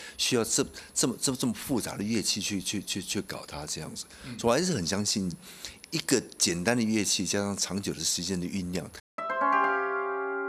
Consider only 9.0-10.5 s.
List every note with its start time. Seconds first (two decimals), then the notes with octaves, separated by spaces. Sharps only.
9.18 E5
9.30 C5
9.41 C#4
9.52 G4
9.64 F5